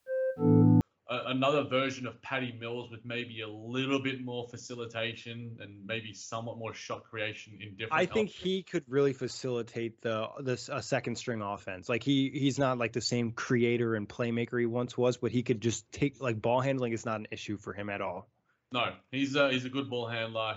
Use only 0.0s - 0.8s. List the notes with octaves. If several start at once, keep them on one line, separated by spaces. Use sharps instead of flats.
C5
A2 E3 B3 D4 A4